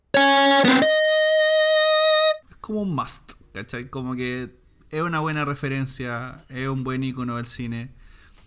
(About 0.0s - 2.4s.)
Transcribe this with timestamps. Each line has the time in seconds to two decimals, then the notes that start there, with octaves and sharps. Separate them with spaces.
0.15 C#5 G#5
0.65 B3 C4
0.82 D#5